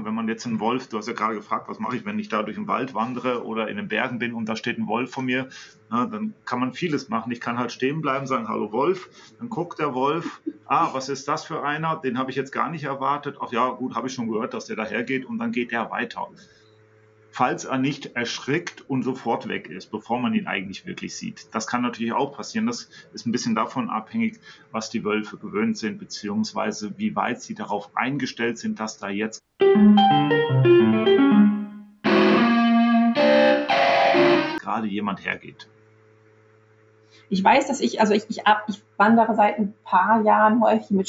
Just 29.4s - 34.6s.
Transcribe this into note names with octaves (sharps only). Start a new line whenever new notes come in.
G4
G#3
G5
D3
A#4
C3
F4
A2
A3
G4
C#4
G#3
G#3 A3 C4 E4 F#4
A#3
D4 C5
C#5 E5 F5 G5
D3 C#4 D4 F4
D#4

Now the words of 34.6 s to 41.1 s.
gerade jemand hergeht. Ich weiß, dass ich, also ich, ich, ich wandere seit ein paar Jahren häufig mit